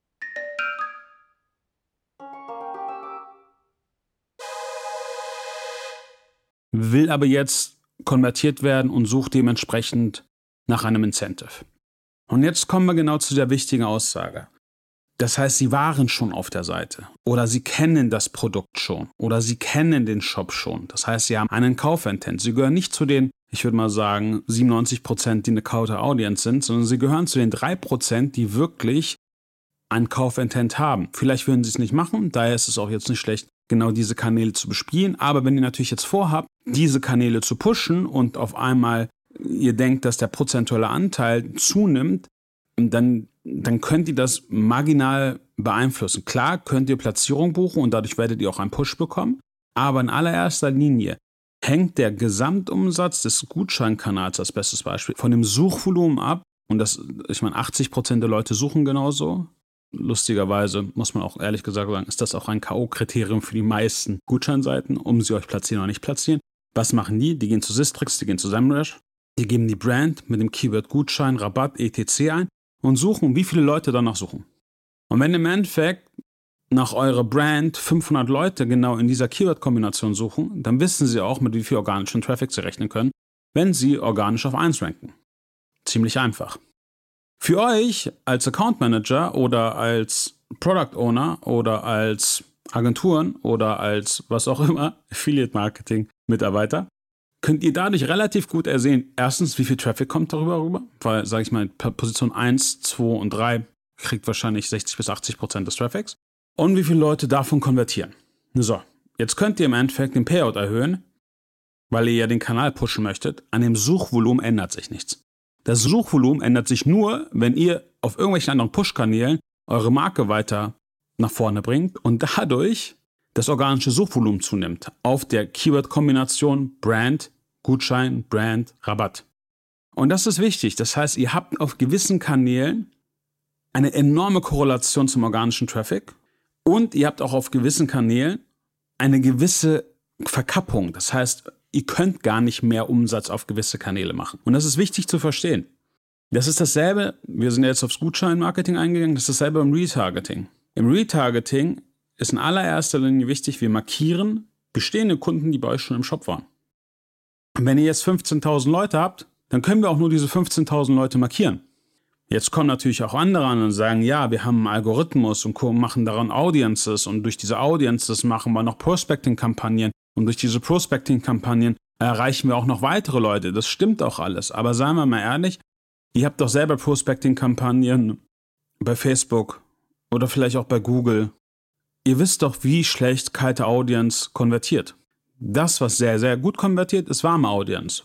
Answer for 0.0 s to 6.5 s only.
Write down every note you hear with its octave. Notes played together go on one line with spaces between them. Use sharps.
A6 A#6
D5 A#6
E6 F6 G6 D7 D#7 F7
D#6 G#6
C#4
C#6
A#3
G5
G4
E6
D6
B4 C5 D#5 G#5